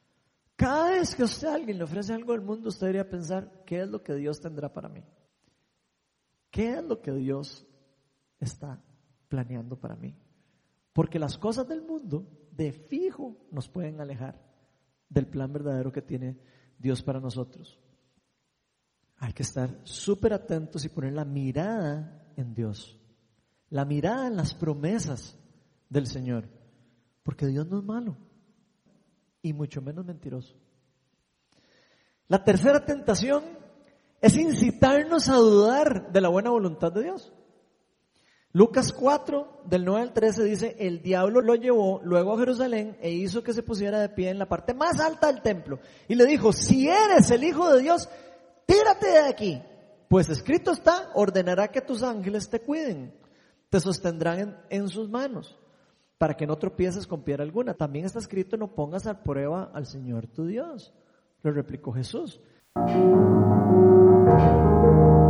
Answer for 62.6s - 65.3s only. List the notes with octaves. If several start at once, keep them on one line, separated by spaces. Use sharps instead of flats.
A#1
F#3
G#2
G#2
G#2
F#3
F#3
A#1
D#2
D#2
G#3
D#3
D#2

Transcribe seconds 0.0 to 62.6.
Cada vez que usted alguien le ofrece algo del mundo, usted debería pensar, ¿qué es lo que Dios tendrá para mí? ¿Qué es lo que Dios está planeando para mí? Porque las cosas del mundo de fijo nos pueden alejar del plan verdadero que tiene Dios para nosotros. Hay que estar súper atentos y poner la mirada en Dios, la mirada en las promesas del Señor, porque Dios no es malo y mucho menos mentiroso. La tercera tentación es incitarnos a dudar de la buena voluntad de Dios. Lucas 4, del 9 al 13 dice, el diablo lo llevó luego a Jerusalén e hizo que se pusiera de pie en la parte más alta del templo. Y le dijo, si eres el Hijo de Dios, tírate de aquí. Pues escrito está, ordenará que tus ángeles te cuiden, te sostendrán en, en sus manos, para que no tropieces con piedra alguna. También está escrito, no pongas a prueba al Señor tu Dios. Le replicó Jesús.